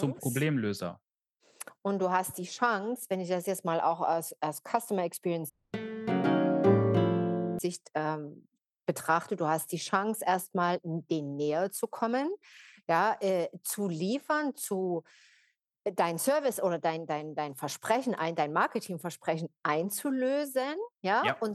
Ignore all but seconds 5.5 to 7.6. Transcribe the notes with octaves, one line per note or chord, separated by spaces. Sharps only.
A3
C#3 F#3 A#3
D#3 F#3 C#4 A#4
A2 G3 G4
F3 E4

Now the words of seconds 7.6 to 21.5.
Sicht ähm, betrachte, du hast die Chance, erstmal den näher zu kommen, ja, äh, zu liefern, zu äh, dein Service oder dein, dein, dein Versprechen, ein, dein Marketingversprechen einzulösen, ja, ja, und